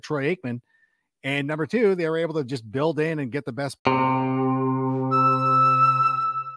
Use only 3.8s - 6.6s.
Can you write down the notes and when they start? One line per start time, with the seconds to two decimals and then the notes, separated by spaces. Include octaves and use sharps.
3.87 C3
5.11 E6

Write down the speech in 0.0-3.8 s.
Troy Aikman. And number two, they were able to just build in and get the best